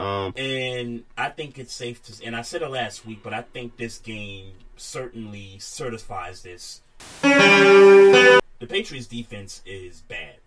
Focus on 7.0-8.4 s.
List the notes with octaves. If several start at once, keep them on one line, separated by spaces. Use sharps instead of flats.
C#4
G3
B3